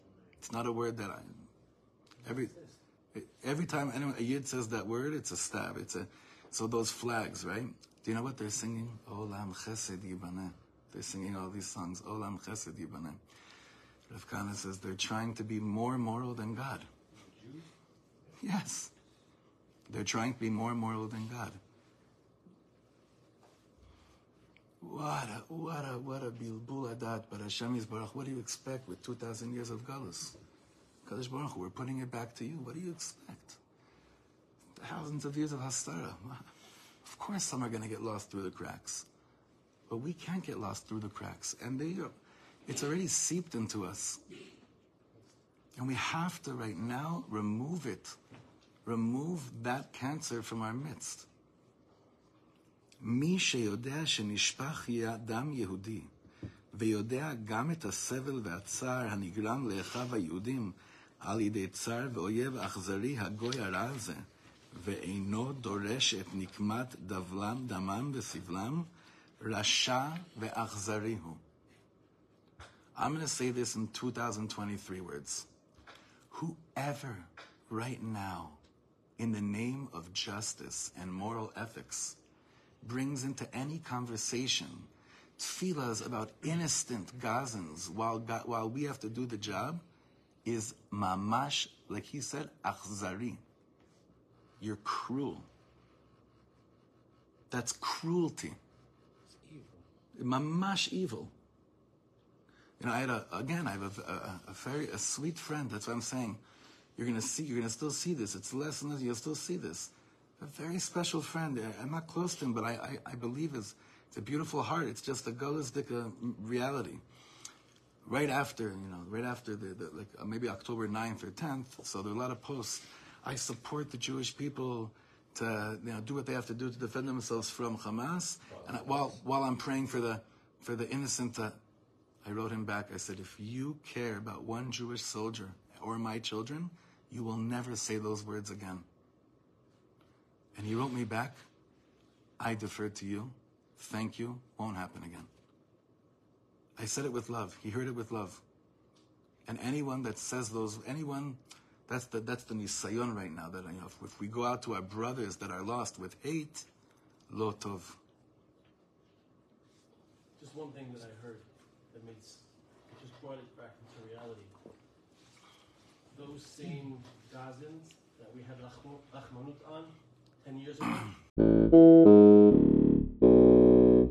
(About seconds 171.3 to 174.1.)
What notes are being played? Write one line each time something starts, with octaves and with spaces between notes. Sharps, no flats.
A1
E3
G#2
D1
B1